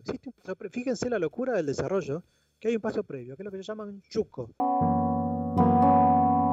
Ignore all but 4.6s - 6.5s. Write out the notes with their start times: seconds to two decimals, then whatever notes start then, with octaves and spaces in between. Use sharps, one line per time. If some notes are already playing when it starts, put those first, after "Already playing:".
Already playing: B3 C#4
4.81 F#2 E3 A#3
5.57 F#2 E3 A#3 B3
5.82 C#4